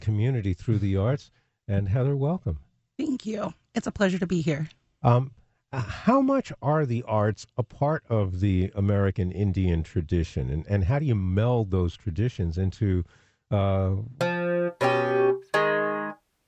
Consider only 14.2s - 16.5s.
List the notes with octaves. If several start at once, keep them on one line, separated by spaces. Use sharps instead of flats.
F3
B2 C#4 D#4 G4
D#3 G#3